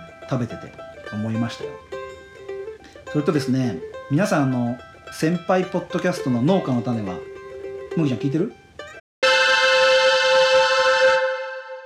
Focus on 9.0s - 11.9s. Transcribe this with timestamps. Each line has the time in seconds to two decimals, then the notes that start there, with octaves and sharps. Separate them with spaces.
9.23 C5 A5 E6 F#6 G6